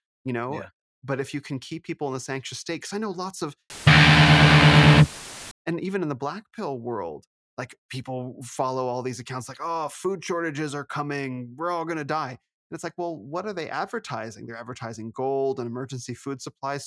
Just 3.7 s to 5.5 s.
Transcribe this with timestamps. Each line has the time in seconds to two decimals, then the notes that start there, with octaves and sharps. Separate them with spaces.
3.87 D#2 D3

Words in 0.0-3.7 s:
you know yeah. but if you can keep people in this anxious state because i know lots of